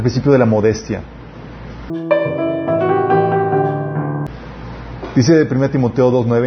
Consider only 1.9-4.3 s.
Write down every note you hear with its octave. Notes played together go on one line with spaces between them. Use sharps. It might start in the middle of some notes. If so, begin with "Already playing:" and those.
Already playing: E3
D5
F#1
E4
A1 E4
F#4
G4
A1 G4
G4
D2 G4
D2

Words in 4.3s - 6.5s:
Dice 1 Timoteo 2.9,